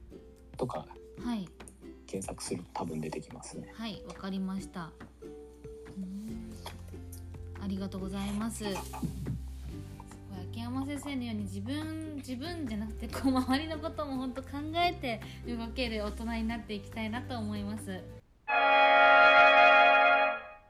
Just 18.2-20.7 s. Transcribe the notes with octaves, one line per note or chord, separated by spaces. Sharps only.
A#3 C4 C#4 D#5 F5 G#5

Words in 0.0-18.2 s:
とかはい検索すると多分出てきますね。はい、わかりました。ありがとうございます。秋山先生のように自分自分じゃなくてこう周りのことも本当考えて動ける大人になっていきたいなと思います。